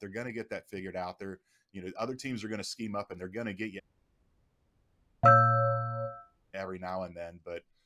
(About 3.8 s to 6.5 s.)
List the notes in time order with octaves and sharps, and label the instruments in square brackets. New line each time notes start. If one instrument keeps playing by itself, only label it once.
[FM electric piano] A#2 C#5 [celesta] F5 E6 G6